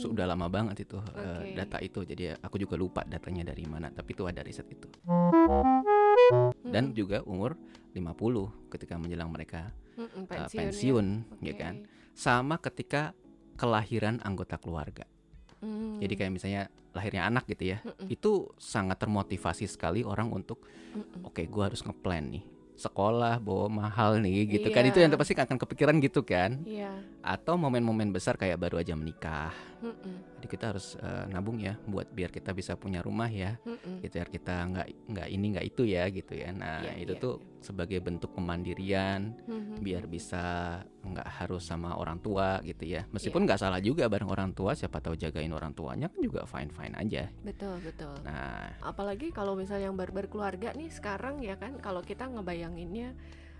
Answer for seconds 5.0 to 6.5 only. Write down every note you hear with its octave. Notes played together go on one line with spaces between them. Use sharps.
F3
E4
C#2
C4
G#4
B4
B2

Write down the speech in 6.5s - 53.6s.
Dan Hmm. juga umur 50 ketika menjelang mereka Mm-mm, uh, pensiun, ya. pensiun, ya kan? Sama ketika kelahiran anggota keluarga. Hmm. Jadi kayak misalnya lahirnya anak gitu ya, Mm-mm. itu sangat termotivasi sekali orang untuk, oke, gua harus ngeplan nih, sekolah bawa mahal nih, gitu kan? Iya. Itu yang pasti akan kepikiran gitu kan? Iya. Atau momen-momen besar kayak baru aja menikah, Mm-mm. Jadi kita harus eh, nabung ya, buat biar kita bisa punya rumah ya, Mm-mm. gitu ya kita nggak nggak ini nggak itu ya, gitu ya. Nah Iya, itu iya, tuh sebagai bentuk kemandirian, Mhm. biar bisa nggak harus sama orang tua gitu ya. Iya. Meskipun nggak salah juga bareng orang tua, siapa tahu jagain orang tuanya kan juga fine fine aja. Betul betul. Nah, Apalagi kalau misalnya yang baru berkeluarga nih sekarang ya kan, kalau kita ngebayanginnya